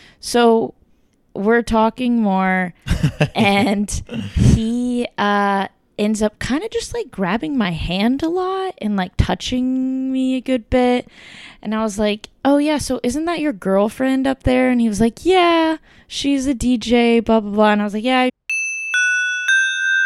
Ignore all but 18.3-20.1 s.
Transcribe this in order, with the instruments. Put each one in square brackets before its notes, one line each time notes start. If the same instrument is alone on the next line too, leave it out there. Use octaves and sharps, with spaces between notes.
[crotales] E7
F#6
G6